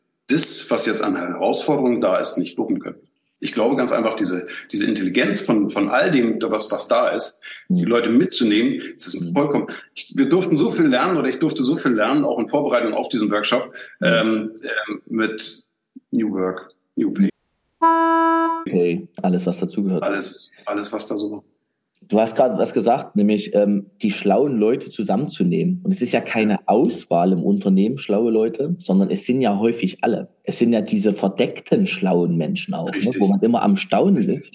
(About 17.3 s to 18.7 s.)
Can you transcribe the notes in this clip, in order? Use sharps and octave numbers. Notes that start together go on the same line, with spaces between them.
E4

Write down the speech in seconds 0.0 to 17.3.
das, was jetzt an Herausforderungen da ist, nicht wuppen können. Ich glaube ganz einfach, diese, diese Intelligenz von, von all dem, was, was da ist, die mhm. Leute mitzunehmen, das ist vollkommen, ich, wir durften so viel lernen oder ich durfte so viel lernen, auch in Vorbereitung auf diesen Workshop, mhm. ähm, ähm, mit New Work, New Pay.